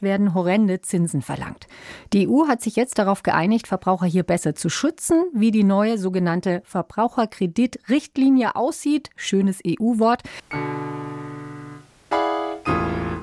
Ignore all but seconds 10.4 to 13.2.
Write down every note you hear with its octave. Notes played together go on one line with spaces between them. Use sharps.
B2 D3 C#7
E4 G#4 D5 F5 F#5 B5
E1 A1 E3 F4 D#6 D#7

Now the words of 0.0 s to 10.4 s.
werden horrende Zinsen verlangt. Die EU hat sich jetzt darauf geeinigt, Verbraucher hier besser zu schützen. Wie die neue sogenannte Verbraucherkreditrichtlinie aussieht, schönes EU-Wort,